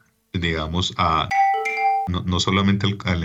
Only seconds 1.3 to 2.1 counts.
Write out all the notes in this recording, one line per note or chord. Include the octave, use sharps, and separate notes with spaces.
G5 B6 C#7
A4
C7 D7
G5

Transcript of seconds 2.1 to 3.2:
no, solamente al,